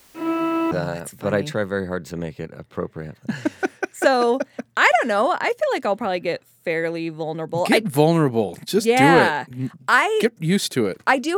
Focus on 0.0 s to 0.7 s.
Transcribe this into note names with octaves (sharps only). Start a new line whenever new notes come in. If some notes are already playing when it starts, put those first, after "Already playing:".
E4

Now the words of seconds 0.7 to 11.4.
uh, it's but I try very hard to make it appropriate. So I don't know. I feel like I'll probably get fairly vulnerable. Get I, vulnerable. Just yeah, do it. I Get used to it. I do